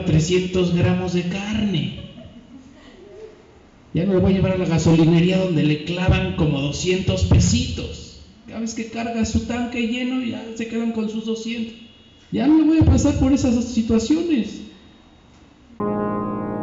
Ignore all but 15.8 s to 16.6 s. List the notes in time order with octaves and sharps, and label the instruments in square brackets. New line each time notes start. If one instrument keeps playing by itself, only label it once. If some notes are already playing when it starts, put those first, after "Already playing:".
Already playing: [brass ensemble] A#1 G#2 D#3 G#3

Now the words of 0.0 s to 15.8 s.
300 gramos de carne. Ya no le voy a llevar a la gasolinería donde le clavan como 200 pesitos. Cada vez que carga su tanque lleno ya se quedan con sus 200. Ya no voy a pasar por esas situaciones.